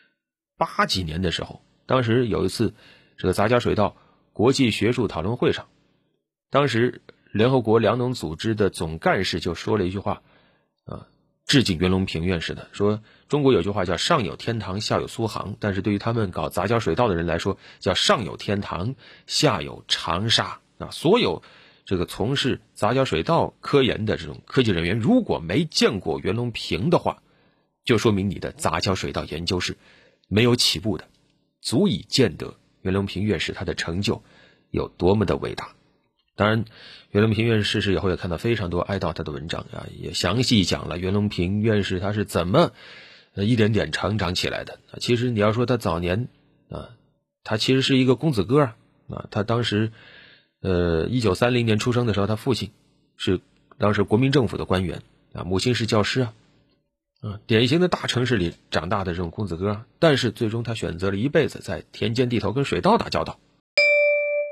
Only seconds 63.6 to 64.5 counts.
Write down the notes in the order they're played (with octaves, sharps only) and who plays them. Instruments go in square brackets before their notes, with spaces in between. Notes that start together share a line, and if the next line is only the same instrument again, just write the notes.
[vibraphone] D5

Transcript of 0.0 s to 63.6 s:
八几年的时候，当时有一次这个杂交水稻国际学术讨论会上，当时联合国粮农组织的总干事就说了一句话啊，致敬袁隆平院士的，说中国有句话叫上有天堂，下有苏杭，但是对于他们搞杂交水稻的人来说，叫上有天堂，下有长沙。啊，所有这个从事杂交水稻科研的这种科技人员，如果没见过袁隆平的话，就说明你的杂交水稻研究是没有起步的，足以见得袁隆平院士他的成就有多么的伟大。当然，袁隆平院士逝世以后，也看到非常多哀悼他的文章啊，也详细讲了袁隆平院士他是怎么一点点成长起来的。其实你要说他早年啊，他其实是一个公子哥啊，他当时。呃，一九三零年出生的时候，他父亲是当时国民政府的官员啊，母亲是教师啊，嗯，典型的大城市里长大的这种公子哥，但是最终他选择了一辈子在田间地头跟水稻打交道。